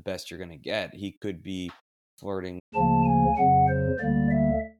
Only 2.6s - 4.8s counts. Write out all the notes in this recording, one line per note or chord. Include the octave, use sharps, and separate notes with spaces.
D2 C#3 F3 A#3 A5
G#5
F2 C#3 F#3 F#5
C5
D2 D3 G3 A#3 D5
E5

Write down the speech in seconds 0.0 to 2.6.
best you're going to get. He could be flirting